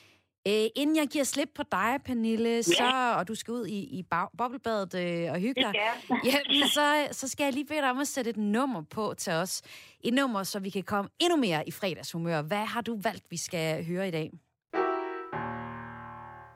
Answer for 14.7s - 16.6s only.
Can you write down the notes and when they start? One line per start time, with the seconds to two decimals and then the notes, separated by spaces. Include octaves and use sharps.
14.73 E4 F#4 G4 A#4 E5
15.32 D#2 A#2